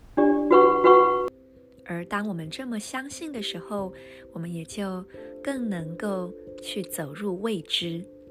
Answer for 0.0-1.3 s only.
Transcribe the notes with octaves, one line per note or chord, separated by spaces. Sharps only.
D4 G4 D5
F#4 B4 F#5 C#6
F#4 B4 F#5 C#6